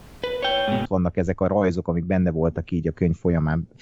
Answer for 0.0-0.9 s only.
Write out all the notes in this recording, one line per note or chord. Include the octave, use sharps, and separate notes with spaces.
B4
C#5 G5
G#2 B2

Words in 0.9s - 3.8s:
vannak ezek a rajzok, amik benne voltak így a könyv folyamán,